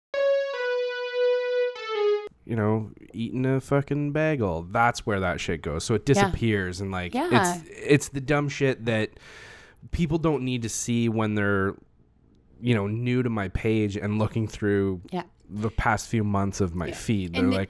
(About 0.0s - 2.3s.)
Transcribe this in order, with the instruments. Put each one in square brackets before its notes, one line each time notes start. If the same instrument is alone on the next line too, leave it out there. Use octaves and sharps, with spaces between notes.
[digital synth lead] C#5
B4
A4
G#4